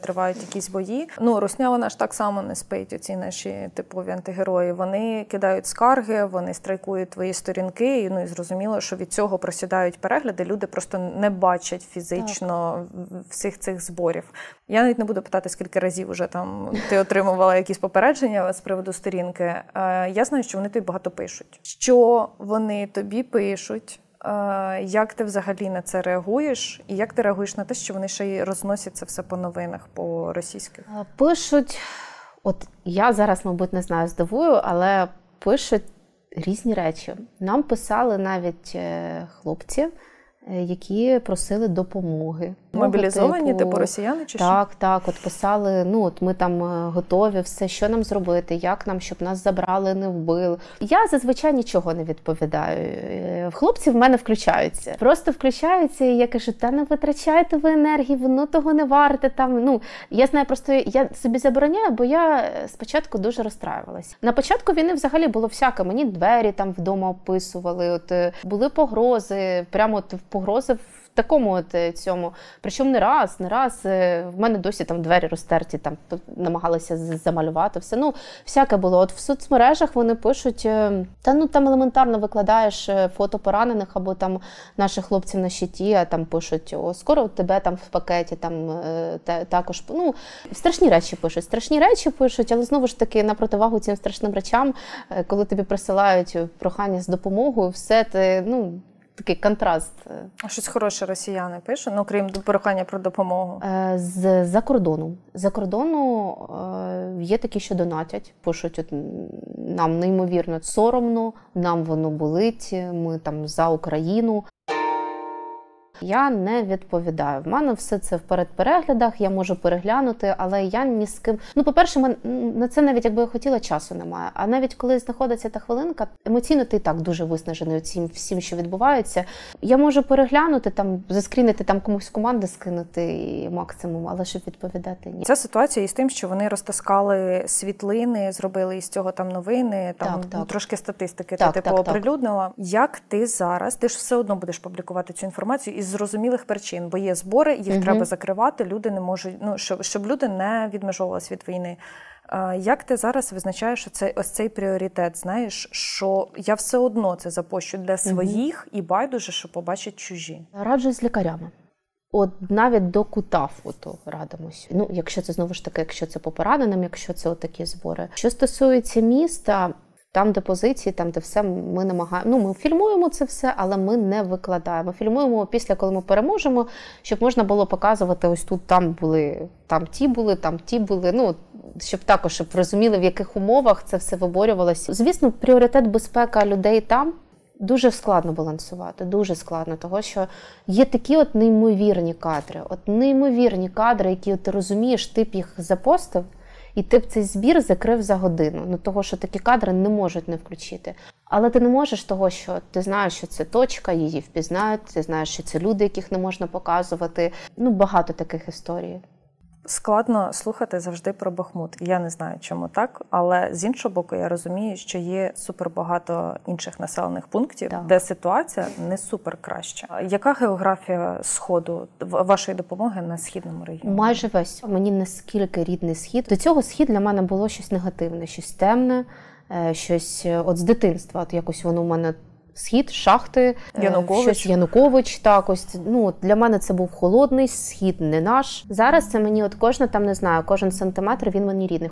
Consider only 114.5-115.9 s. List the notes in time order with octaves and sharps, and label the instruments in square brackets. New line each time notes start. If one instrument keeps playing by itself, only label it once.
[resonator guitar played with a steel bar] D#4 F4 A4 A#4 D5 G5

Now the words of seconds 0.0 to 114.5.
тривають якісь бої, ну Русня вона ж так само не спить. Оці наші типові антигерої. Вони кидають скарги, вони страйкують твої сторінки. І ну і зрозуміло, що від цього просідають перегляди. Люди просто не бачать фізично так. всіх цих зборів. Я навіть не буду питати, скільки разів вже там ти отримувала якісь попередження з приводу сторінки. Е, я знаю, що вони тобі багато пишуть. Що вони тобі пишуть, е, як ти взагалі на це реагуєш, і як ти реагуєш на те, що вони ще й розносять це все по новинах, по російських? Е, пишуть, от я зараз, мабуть, не знаю, здивую, але пишуть різні речі. Нам писали навіть е, хлопці. Які просили допомоги. Мобілізовані, типу, типу росіяни чи так, що? так. От писали: ну от ми там е, готові, все, що нам зробити, як нам, щоб нас забрали, не вбили. Я зазвичай нічого не відповідаю. Е, хлопці в мене включаються. Просто включаються, і я кажу: та не витрачайте ви енергії, воно того не варте. Там ну я знаю, просто я собі забороняю, бо я спочатку дуже розстраювалася. На початку війни взагалі було всяке. Мені двері там вдома описували. От були погрози, прямо от погрози в такому от е, цьому. Причому не раз, не раз е, в мене досі там двері розтерті, там намагалися замалювати все. Ну, всяке було. От в соцмережах вони пишуть, е, та ну там елементарно викладаєш фото поранених або там наших хлопців на щиті, а там пишуть: о, скоро тебе там в пакеті, там та, також ну, страшні речі пишуть. Страшні речі пишуть, але знову ж таки на противагу цим страшним речам, коли тобі присилають прохання з допомогою, все ти ну такий контраст. А щось хороше росіяни пишуть, ну крім прохання про допомогу. Е, з за кордону. За кордону е, є такі, що донатять, пишуть от нам неймовірно соромно, нам воно болить. Ми там за Україну.